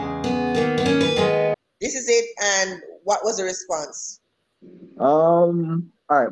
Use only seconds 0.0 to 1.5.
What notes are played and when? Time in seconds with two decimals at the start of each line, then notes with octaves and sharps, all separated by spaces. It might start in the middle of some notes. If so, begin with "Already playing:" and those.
Already playing: E2 C#3 G#3
0.24 B3
0.55 D#2 D#3 A#3
0.78 B3
0.86 C#4
1.01 B4
1.16 D#2 D#3 G#3 B3